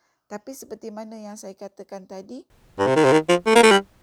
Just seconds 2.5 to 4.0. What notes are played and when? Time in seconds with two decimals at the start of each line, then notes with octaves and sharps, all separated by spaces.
2.79 G2
2.87 C3
2.96 D#3
3.04 C3
3.12 D#3
3.29 F3
3.46 A3
3.55 A#3
3.63 A3
3.71 G3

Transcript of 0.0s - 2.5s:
Tapi seperti mana yang saya katakan tadi,